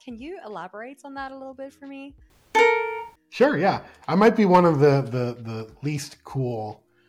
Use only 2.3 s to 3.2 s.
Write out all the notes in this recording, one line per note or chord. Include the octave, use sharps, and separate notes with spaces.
A4 A#4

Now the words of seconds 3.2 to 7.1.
Sure. Yeah, I might be one of the the, the least cool